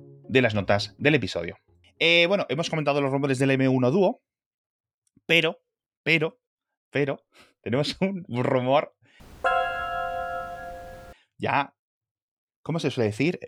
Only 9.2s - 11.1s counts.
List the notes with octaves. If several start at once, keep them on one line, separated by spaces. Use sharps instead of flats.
C5 F5 F#5 E6 F6 G#6